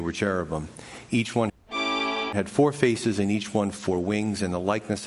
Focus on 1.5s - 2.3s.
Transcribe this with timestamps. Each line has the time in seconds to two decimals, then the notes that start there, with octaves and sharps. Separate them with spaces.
1.71 A3 C#4 E4 G4 D6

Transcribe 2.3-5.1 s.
had four faces, and each one four wings, and the likeness